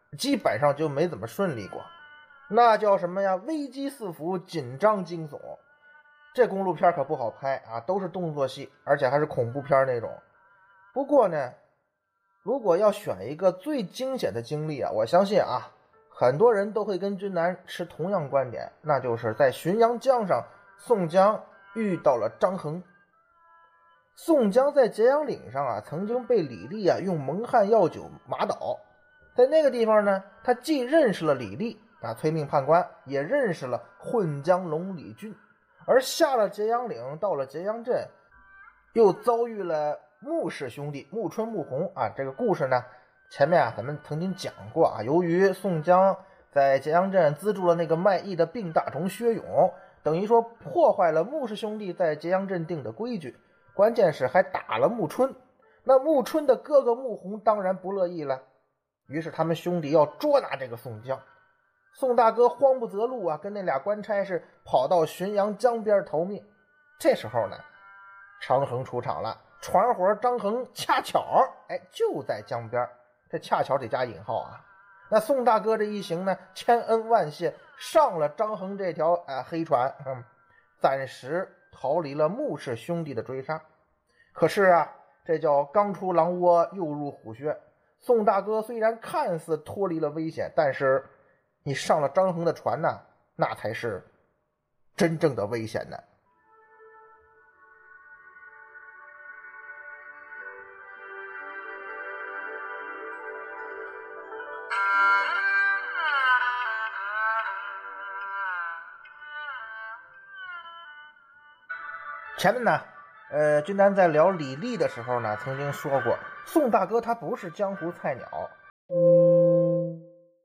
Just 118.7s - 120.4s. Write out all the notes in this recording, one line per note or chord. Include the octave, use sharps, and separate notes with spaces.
E3 C5